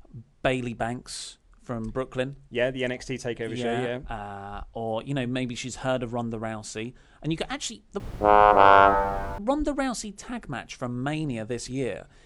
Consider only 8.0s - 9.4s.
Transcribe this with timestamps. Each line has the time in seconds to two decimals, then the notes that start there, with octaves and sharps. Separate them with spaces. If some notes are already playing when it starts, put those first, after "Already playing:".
8.22 G#2
8.54 G2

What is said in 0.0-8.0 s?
Bayley Banks from Brooklyn, Yeah, the NXT Takeover show. Yeah. uh, or you know maybe she's heard of Ronda Rousey, and you can actually the